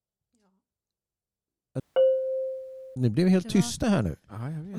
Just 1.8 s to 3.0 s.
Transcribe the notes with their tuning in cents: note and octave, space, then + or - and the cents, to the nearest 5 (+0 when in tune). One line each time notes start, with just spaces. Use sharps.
C5 +5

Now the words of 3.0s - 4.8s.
Ni blev helt tysta här nu. Ja, jag vet.